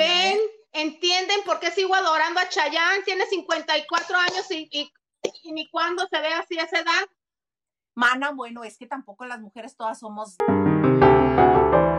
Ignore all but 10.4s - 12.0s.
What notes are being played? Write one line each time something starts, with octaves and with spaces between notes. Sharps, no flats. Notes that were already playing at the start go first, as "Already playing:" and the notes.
Already playing: G#4 A#4
G2
D#3
C3
D2 G4 A4
C3
D2 F#4 G#4
D2 G4 A4
E3 C5 D5